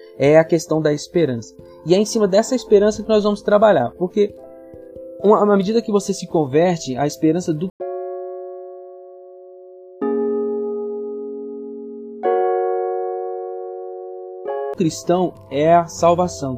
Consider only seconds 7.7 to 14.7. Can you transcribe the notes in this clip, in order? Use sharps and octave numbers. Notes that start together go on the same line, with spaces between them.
F#4 C#5 F5
A#3 C#4 G#4
F#4 A#4 C#5 F#5
G#4 C#5 F5 G#5